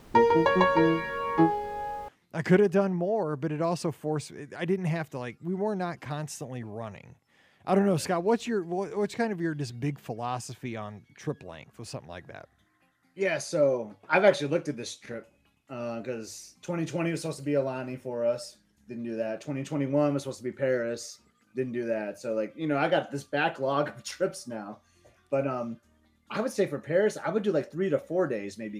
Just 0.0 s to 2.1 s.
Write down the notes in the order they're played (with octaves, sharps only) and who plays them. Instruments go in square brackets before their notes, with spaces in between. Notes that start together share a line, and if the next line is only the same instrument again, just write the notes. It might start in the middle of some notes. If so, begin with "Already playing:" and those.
[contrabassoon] A#2 [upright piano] A#4
[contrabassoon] E3 [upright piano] A#4
[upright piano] C#5
[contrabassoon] F#3
[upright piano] C#5
[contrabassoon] E3 [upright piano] A#4
[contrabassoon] E3 [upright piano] G#4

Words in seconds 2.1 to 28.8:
I could have done more, but it also forced, I didn't have to, like, we were not constantly running. I don't know, Scott, what's your, what's kind of your just big philosophy on trip length or something like that? Yeah, so I've actually looked at this trip because 2020 was supposed to be Aulani for us. Didn't do that. 2021 was supposed to be Paris. Didn't do that. So like, you know, I got this backlog of trips now. But um I would say for Paris, I would do like three to four days maybe.